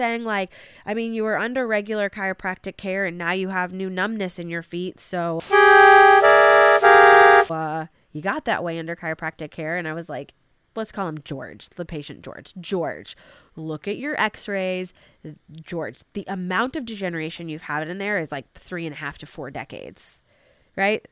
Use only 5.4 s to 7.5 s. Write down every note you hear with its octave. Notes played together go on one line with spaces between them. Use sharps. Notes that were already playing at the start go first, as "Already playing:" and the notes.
G4 G#4 G5
G#4 A#4 D5 E5
G4 G#4 A#4 F5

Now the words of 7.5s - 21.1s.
uh, you got that way under chiropractic care. And I was like, let's call him George, the patient George. George, look at your x rays. George, the amount of degeneration you've had in there is like three and a half to four decades, right?